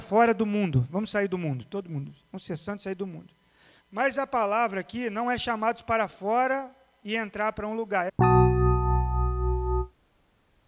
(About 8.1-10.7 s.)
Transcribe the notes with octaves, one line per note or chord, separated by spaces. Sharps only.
B1 F#4 A5 D#6